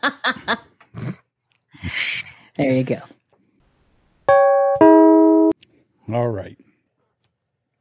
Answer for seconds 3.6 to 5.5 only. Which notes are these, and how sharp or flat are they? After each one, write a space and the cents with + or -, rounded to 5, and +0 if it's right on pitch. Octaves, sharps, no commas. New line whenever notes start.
C#5 +5 G5 +0
E4 -45 G#4 +0